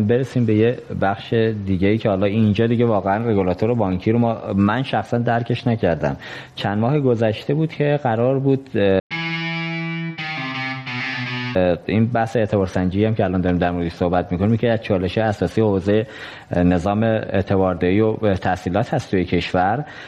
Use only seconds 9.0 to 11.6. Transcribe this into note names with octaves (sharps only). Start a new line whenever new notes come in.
E3
D#3
C3
C3
B2
C3
B2
B2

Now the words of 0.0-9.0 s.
برسیم به یه بخش دیگه ای که حالا اینجا دیگه واقعا رگولاتور بانکی رو ما من شخصا درکش نکردم. چند ماه گذشته بود که قرار بود